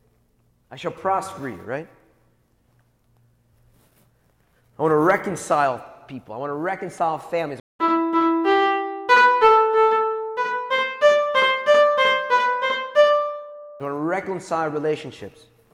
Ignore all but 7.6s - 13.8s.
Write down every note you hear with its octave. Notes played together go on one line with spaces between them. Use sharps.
E4
E4
G4
B4
A4
A4
B4
C5
D5
C5
D5
C5
B4
C5
D5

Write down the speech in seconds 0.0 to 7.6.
I shall prosper you, right? I want to reconcile people. I want to reconcile families.